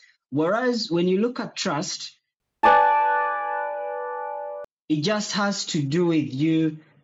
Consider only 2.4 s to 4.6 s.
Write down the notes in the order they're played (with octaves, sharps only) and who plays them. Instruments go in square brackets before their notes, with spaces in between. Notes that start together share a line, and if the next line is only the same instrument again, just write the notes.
[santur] B4 D5 G#5 A5